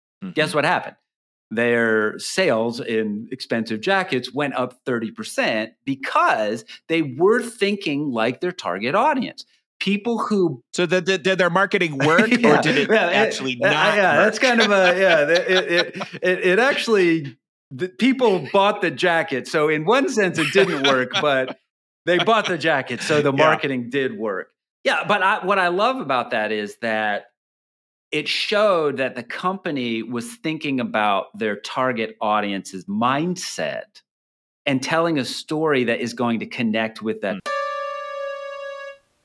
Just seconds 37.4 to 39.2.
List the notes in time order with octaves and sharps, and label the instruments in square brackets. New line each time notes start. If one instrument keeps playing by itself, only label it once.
[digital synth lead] C#5 [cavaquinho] D5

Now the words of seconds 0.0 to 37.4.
Mm-hmm. Guess what happened? Their sales in expensive jackets went up 30% because they were thinking like their target audience people who so did, did, did their marketing work yeah, or did it yeah, actually it, not yeah work? that's kind of a yeah it it, it, it actually the people bought the jacket so in one sense it didn't work but they bought the jacket so the marketing yeah. did work yeah but I, what i love about that is that it showed that the company was thinking about their target audience's mindset and telling a story that is going to connect with that mm.